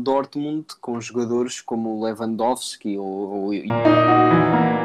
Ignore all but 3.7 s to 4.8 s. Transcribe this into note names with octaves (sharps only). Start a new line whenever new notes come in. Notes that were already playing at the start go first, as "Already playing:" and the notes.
Already playing: A#2 A#3
D#4
F#4
E3
A#3